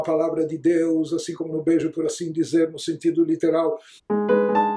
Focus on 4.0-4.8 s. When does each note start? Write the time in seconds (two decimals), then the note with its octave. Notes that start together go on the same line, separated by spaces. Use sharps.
4.10 G#3
4.29 G#3 B4
4.49 G#3
4.55 A5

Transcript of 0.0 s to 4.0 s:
a palavra de Deus, assim como no beijo, por assim dizer, no sentido literal,